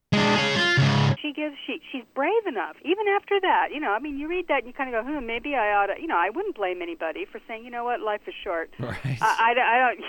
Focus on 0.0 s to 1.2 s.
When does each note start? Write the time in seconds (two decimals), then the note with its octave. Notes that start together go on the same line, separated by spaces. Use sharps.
0.13 G#3 D4
0.36 G#4 C#5
0.56 F4
0.78 G#2 C#3